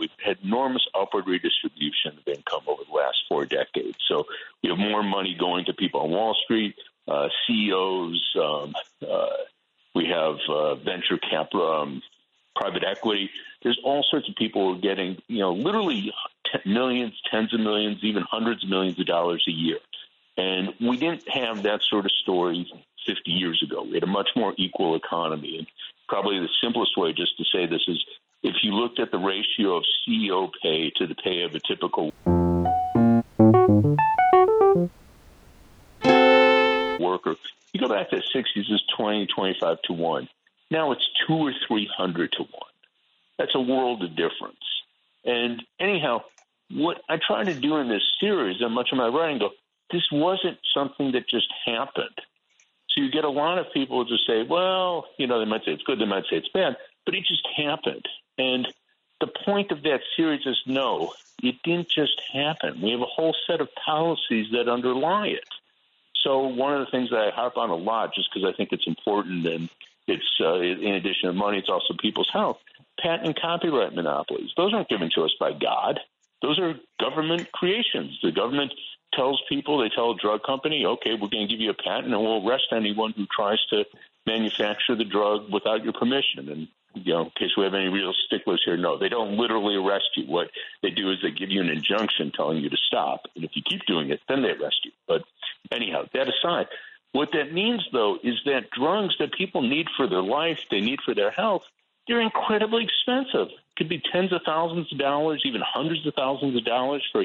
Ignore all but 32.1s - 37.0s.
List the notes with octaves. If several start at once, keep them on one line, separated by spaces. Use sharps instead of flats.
F2
F#5
A#2
A2
F#4
G#2
D3
A5
F#5
F#4
A4
G4
F3
C4 F#4 A4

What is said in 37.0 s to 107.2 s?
worker, you go back to the 60s, it's 20, 25 to 1. Now it's 2 or 300 to 1. That's a world of difference. And anyhow, what I try to do in this series and much of my writing go, this wasn't something that just happened. So you get a lot of people to say, well, you know, they might say it's good, they might say it's bad, but it just happened. And the point of that series is no, it didn't just happen. We have a whole set of policies that underlie it. So one of the things that I harp on a lot, just because I think it's important, and it's uh, in addition to money, it's also people's health. Patent and copyright monopolies; those aren't given to us by God. Those are government creations. The government tells people, they tell a drug company, okay, we're going to give you a patent, and we'll arrest anyone who tries to manufacture the drug without your permission. And you know, in case we have any real sticklers here, no, they don't literally arrest you. What they do is they give you an injunction telling you to stop. And if you keep doing it, then they arrest you. But anyhow, that aside, what that means though is that drugs that people need for their life, they need for their health, they're incredibly expensive. Could be tens of thousands of dollars, even hundreds of thousands of dollars for a